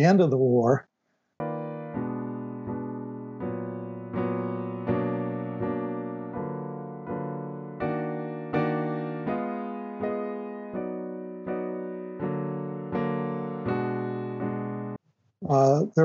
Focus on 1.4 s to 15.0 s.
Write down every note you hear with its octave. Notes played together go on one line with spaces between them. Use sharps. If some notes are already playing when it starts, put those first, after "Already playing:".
Already playing: D#3 A#3 F4 B4 D5
B2 G#3 B3 D4
B2 G#3 B3 D4
A#2 F#3 B3
A#2 F#3 B3
B2 F#3 A#3 D4
B2 F#3 A#3 D4
D3 F#3 A#3 F4 B4
D3 F#3 A#3 F4 B4
D#3 A#3 D4 F#4 D5
D#3 A#3 D4 F#4 D5
G#3 B3 F4 G#4 D#5
G#3 B3 F4 G#4 D#5
F#3 B3 D#4 F#4 D5
F#3 B3 D#4 F#4 D5
D3 F#3 A#3
D3 F#3 A#3
B2 G#3 D4 F#4
B2 G#3 D4 F#4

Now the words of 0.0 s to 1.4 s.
end of the war,